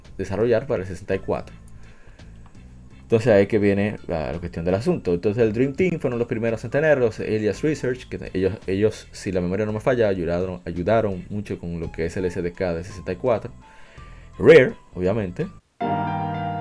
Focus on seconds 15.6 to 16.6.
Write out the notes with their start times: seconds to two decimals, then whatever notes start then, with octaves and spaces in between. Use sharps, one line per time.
15.81 G2 D#3 G3 A#3 F5
16.07 G5
16.34 F5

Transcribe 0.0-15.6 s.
desarrollar para el 64. Entonces ahí que viene la, la cuestión del asunto. Entonces el Dream Team fueron los primeros en tenerlos, Elias Research, que ellos, ellos, si la memoria no me falla, ayudaron, ayudaron mucho con lo que es el SDK de 64. Rare, obviamente,